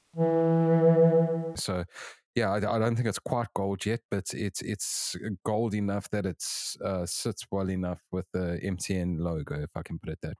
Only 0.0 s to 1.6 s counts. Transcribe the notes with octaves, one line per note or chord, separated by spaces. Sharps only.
E3